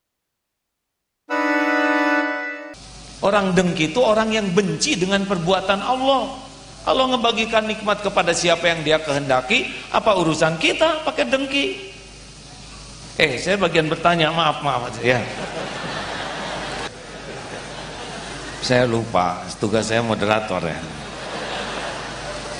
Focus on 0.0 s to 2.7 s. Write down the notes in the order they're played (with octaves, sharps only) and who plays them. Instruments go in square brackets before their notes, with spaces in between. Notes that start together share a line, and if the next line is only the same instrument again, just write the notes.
[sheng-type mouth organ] D4 D#4 B4 F#5 B5 E6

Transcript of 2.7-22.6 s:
Orang dengki itu orang yang benci dengan perbuatan Allah. Allah ngebagikan nikmat kepada siapa yang dia kehendaki, apa urusan kita pakai dengki? Eh, saya bagian bertanya, maaf, maaf ya. Saya lupa, tugas saya moderator ya.